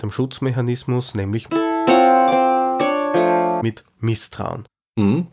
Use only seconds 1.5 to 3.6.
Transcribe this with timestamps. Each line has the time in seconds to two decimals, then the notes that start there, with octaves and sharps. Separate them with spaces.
1.51 E4 A4
1.87 C4 F4 C#5 F#5
2.28 C4 D6
2.80 D4 C#5
3.14 F3 A3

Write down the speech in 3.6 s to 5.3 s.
mit Misstrauen. Mhm,